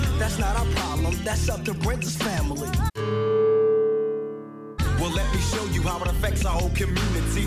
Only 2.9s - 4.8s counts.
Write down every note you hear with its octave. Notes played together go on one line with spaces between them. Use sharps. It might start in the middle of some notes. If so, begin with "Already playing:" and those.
A2 D3 G#3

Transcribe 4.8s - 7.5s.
Well, let me show you how it affects our whole community.